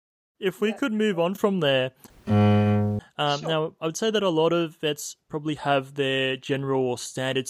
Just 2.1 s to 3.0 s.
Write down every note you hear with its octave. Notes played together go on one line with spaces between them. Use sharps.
G#2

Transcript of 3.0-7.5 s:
um, sure. now I would say that a lot of vets probably have their general or standard